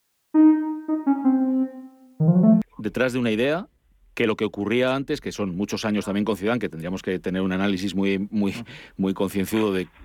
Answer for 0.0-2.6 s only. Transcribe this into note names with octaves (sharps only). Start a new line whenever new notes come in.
D#4
D#4
C#4
C4
D#3
F3
F#3
A3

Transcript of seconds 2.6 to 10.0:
detrás de una idea que lo que ocurría antes, que son muchos años también con Zidane, que tendríamos que tener un análisis muy, muy, muy concienzudo de,